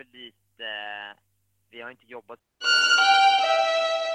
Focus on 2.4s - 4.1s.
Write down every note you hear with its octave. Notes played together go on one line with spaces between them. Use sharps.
F6 F#6
G5
E5